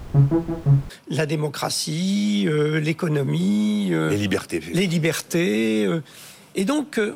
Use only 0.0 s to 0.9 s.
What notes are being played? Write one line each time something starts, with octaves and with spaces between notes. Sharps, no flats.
C#3
E3
E3
C#3